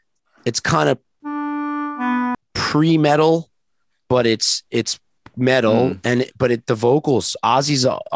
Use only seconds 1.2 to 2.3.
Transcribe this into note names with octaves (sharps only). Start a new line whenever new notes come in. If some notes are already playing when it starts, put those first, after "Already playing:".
D4
B3